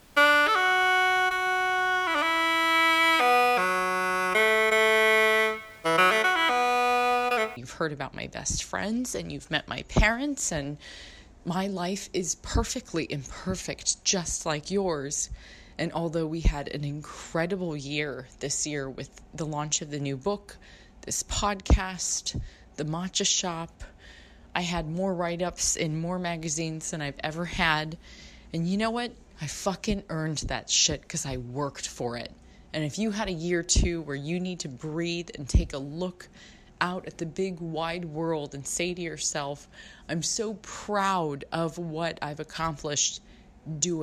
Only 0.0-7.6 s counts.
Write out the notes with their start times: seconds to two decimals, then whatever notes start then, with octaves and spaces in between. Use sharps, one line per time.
0.16 D4
0.47 A4
0.55 F#4
1.30 F#4
2.07 E4
2.15 D4
2.22 E4
3.20 B3
3.58 F#3
4.34 A3
4.71 A3
5.85 E3
5.97 F#3
6.11 A3
6.23 F#4
6.35 E4
6.49 B3
7.30 B3
7.37 A3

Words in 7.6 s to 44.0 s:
you've heard about my best friends and you've met my parents, and my life is perfectly imperfect, just like yours. And although we had an incredible year this year with the launch of the new book, this podcast, the matcha shop, I had more write ups in more magazines than I've ever had. And you know what? I fucking earned that shit because I worked for it. And if you had a year too where you need to breathe and take a look out at the big wide world and say to yourself, I'm so proud of what I've accomplished, do